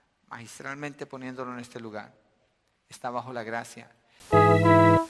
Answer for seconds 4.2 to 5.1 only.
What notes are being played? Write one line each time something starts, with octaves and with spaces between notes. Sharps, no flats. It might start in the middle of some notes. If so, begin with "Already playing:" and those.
G#2 E3 G#4 E5
E4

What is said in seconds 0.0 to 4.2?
magistralmente poniéndolo en este lugar. Está bajo la gracia.